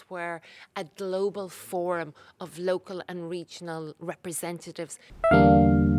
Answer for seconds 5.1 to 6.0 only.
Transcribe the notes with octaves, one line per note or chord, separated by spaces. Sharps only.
E5
E2 D3 G3 A#3 D4 F5